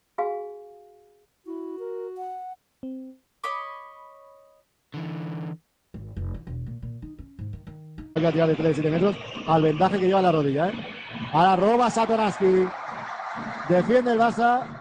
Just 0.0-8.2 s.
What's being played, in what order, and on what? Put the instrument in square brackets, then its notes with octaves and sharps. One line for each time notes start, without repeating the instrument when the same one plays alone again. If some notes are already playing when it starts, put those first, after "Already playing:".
[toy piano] F#4 G#4 F5 G#5
[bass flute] E4 [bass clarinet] F#4
[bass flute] A#4
F#5
[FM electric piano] C4
[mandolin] C#5 D#5 B5 D6
[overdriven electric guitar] D3 E3
[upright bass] G#1
F1
E3
E1
A#2
A#2
D#4
C#4
G#2
D#3
D#3
D#4